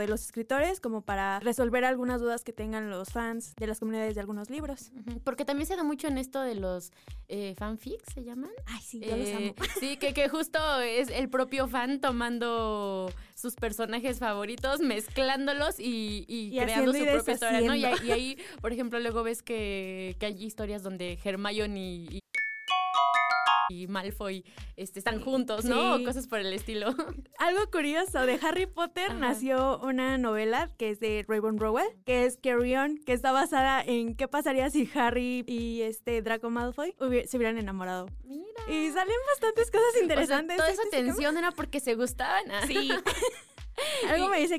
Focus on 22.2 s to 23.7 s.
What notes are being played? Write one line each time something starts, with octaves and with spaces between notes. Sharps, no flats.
A6 C#7
F#5 C#6 D#7 F#7
F5 B5 C#6 D#6
D#6 A6 C7 C#7
F#5 F6
G#5 A#5 C6 C#6 D#6 G#6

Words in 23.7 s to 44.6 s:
y Malfoy este, están juntos, ¿no? Sí. O cosas por el estilo. Algo curioso, de Harry Potter Ajá. nació una novela que es de Raven Rowell, que es Carry On, que está basada en qué pasaría si Harry y este Draco Malfoy se hubieran enamorado. Mira. Y salen bastantes cosas O sea, interesantes. toda esa tensión era porque se gustaban. Sí. Algo me dice